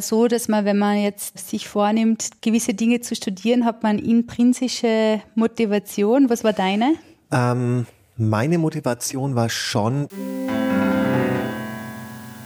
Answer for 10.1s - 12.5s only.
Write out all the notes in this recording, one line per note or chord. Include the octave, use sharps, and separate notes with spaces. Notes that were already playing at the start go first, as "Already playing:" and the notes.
Already playing: G3
C4
A2
G2
G2
A2
C3
B2
A2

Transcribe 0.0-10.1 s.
so, dass man, wenn man jetzt sich vornimmt, gewisse Dinge zu studieren, hat man intrinsische Motivation. Was war deine? Ähm, meine Motivation war schon,